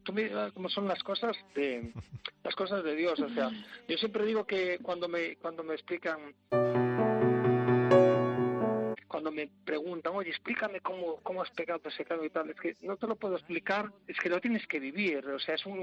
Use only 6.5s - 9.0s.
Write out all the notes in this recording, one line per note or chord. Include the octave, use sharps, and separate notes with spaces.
B2 D5
B2
A3
B2
B2
B2
B2 C#5
B2
B2
A3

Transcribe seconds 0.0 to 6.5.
Tú mira cómo son las cosas de las cosas de Dios, o sea, yo siempre digo que cuando me cuando me explican